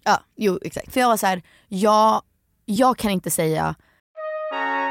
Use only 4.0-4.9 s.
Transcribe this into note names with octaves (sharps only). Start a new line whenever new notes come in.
D#5
C#4 F#4 A4 A#5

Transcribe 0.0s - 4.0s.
Ja, jo exakt. För jag var så här, jag, jag kan inte säga,